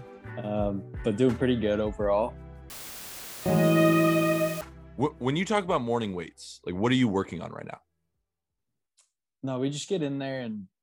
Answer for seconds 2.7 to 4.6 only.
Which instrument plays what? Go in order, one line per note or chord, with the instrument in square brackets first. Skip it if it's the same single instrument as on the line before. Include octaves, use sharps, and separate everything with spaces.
[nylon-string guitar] A2 G#3 [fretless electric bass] E3 F#3 [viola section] D#5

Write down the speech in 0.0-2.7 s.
um, but doing pretty good overall.